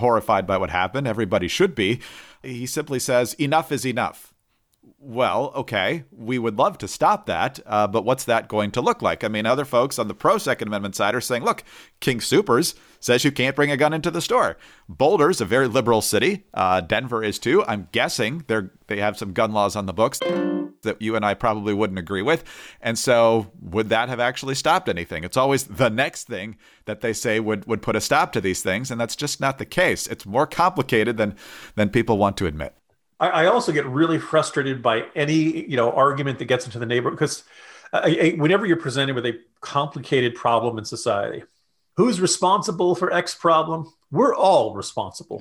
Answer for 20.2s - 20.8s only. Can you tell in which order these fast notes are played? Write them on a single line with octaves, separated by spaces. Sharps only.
C5 F4 F#3 G3 D4